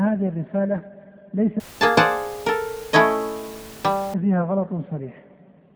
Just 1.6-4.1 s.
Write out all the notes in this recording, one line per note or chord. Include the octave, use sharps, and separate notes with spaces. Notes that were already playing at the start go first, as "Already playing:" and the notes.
A#3 G#4 A5
G#4 C5 D5 F5 F#5 A5
A4 A#4
A3 C#4 E4 C#5 D#5
G3